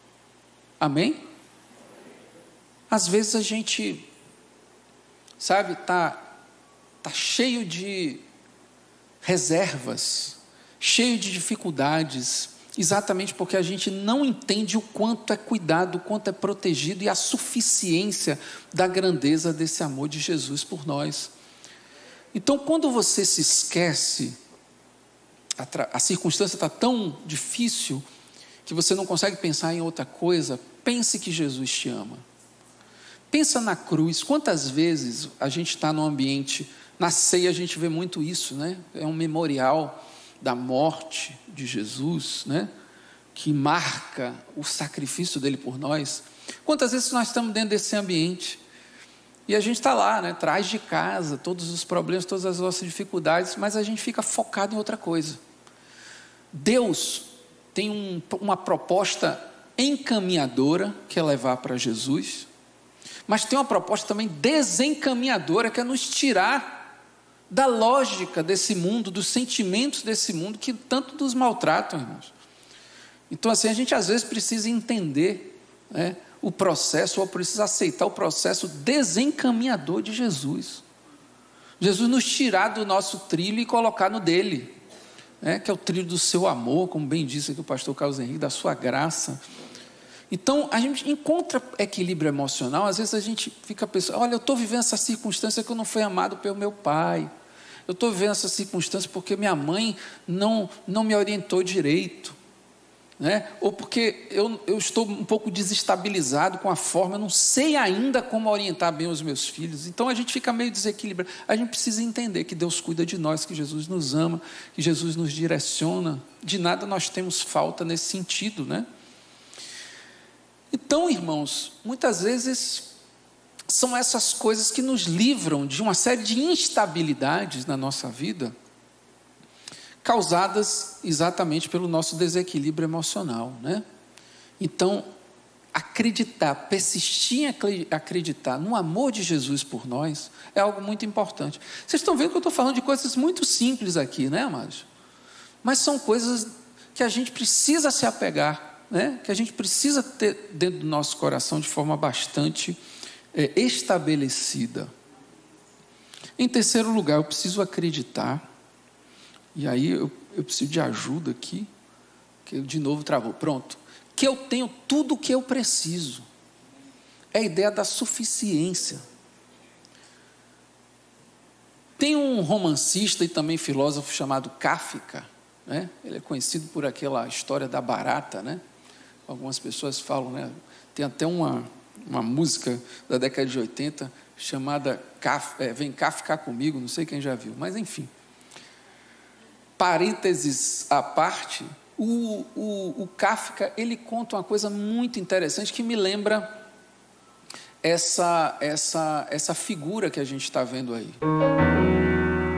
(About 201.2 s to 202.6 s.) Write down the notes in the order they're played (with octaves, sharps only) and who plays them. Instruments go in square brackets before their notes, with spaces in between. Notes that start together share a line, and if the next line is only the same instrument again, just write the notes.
[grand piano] D#3
C#4
E2
F#3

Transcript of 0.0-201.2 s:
Amém? Às vezes a gente, sabe, tá tá cheio de reservas, cheio de dificuldades, exatamente porque a gente não entende o quanto é cuidado, o quanto é protegido e a suficiência da grandeza desse amor de Jesus por nós. Então, quando você se esquece, a, a circunstância está tão difícil que você não consegue pensar em outra coisa, pense que Jesus te ama. Pensa na cruz. Quantas vezes a gente está num ambiente, na ceia a gente vê muito isso, né? É um memorial da morte de Jesus, né? que marca o sacrifício dele por nós. Quantas vezes nós estamos dentro desse ambiente e a gente está lá, né, traz de casa todos os problemas, todas as nossas dificuldades, mas a gente fica focado em outra coisa. Deus tem um, uma proposta encaminhadora, que é levar para Jesus, mas tem uma proposta também desencaminhadora, que é nos tirar da lógica desse mundo, dos sentimentos desse mundo que tanto nos maltratam, irmãos. Então, assim, a gente às vezes precisa entender né, o processo, ou precisa aceitar o processo desencaminhador de Jesus. Jesus nos tirar do nosso trilho e colocar no dele, né, que é o trilho do seu amor, como bem disse aqui o pastor Carlos Henrique, da sua graça. Então, a gente encontra equilíbrio emocional, às vezes a gente fica pensando, olha, eu estou vivendo essa circunstância que eu não fui amado pelo meu pai, eu estou vivendo essa circunstância porque minha mãe não, não me orientou direito. Né? Ou porque eu, eu estou um pouco desestabilizado com a forma, eu não sei ainda como orientar bem os meus filhos. Então a gente fica meio desequilibrado. A gente precisa entender que Deus cuida de nós, que Jesus nos ama, que Jesus nos direciona. De nada nós temos falta nesse sentido, né? Então, irmãos, muitas vezes são essas coisas que nos livram de uma série de instabilidades na nossa vida, causadas exatamente pelo nosso desequilíbrio emocional, né? Então, acreditar, persistir em acreditar no amor de Jesus por nós é algo muito importante. Vocês estão vendo que eu estou falando de coisas muito simples aqui, né, amados? Mas são coisas que a gente precisa se apegar, né? que a gente precisa ter dentro do nosso coração de forma bastante é, estabelecida. Em terceiro lugar, eu preciso acreditar, e aí eu, eu preciso de ajuda aqui, que de novo travou. Pronto. Que eu tenho tudo o que eu preciso. É a ideia da suficiência. Tem um romancista e também filósofo chamado Kafka, né? Ele é conhecido por aquela história da barata, né? Algumas pessoas falam, né? Tem até uma, uma música da década de 80 chamada é, Vem cá ficar comigo, não sei quem já viu, mas enfim. Parênteses à parte, o, o, o Kafka ele conta uma coisa muito interessante que me lembra essa, essa, essa figura que a gente está vendo aí.